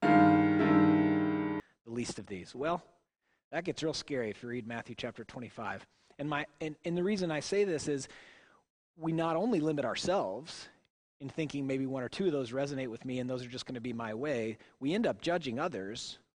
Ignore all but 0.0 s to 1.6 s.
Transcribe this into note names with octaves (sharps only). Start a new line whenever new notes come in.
G2 D#3 G#3 F5
G2 D#3 G#3 E5